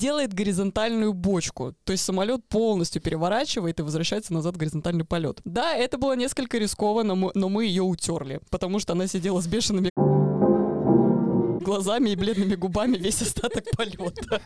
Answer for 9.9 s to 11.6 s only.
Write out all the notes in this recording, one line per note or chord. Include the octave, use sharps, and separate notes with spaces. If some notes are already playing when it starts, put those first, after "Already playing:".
D2 D3 G3 C4
D2 D3 F3 G#3 C4
C3 E3 G3 A#3
B1 A#2 F#3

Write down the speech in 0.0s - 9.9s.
делает горизонтальную бочку. То есть самолет полностью переворачивает и возвращается назад в горизонтальный полет. Да, это было несколько рискованно, но мы- ее утерли, потому что она сидела с бешеными